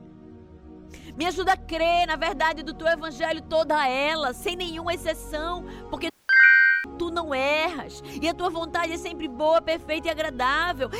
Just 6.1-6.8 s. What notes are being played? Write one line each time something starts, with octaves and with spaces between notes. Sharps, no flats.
F#6 G6 A#6 C7 D7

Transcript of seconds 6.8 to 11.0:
tu não erras e a tua vontade é sempre boa, perfeita e agradável.